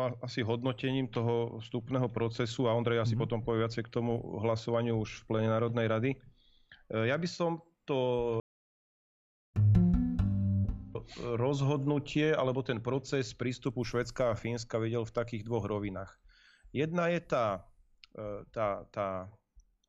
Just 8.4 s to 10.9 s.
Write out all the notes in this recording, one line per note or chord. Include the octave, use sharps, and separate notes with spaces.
G#2
F3
B3
G2
C4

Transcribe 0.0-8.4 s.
asi hodnotením toho vstupného procesu a Ondrej asi mm-hmm. potom povie viacej k tomu hlasovaniu už v plene Národnej rady. Ja by som to